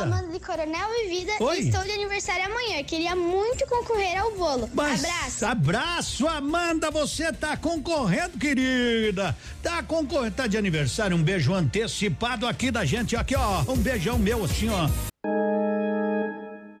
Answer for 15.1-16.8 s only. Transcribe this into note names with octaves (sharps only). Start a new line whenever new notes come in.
G#3 D#4 A4 G#5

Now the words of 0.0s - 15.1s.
sou Amanda de Coronel Vivida Oi. e estou de aniversário amanhã. Queria muito concorrer ao bolo. Mas Abraço. Abraço, Amanda. Você tá concorrendo, querida. Tá concorrendo, tá de aniversário. Um beijo antecipado aqui da gente. Aqui, ó. Um beijão meu, assim, ó.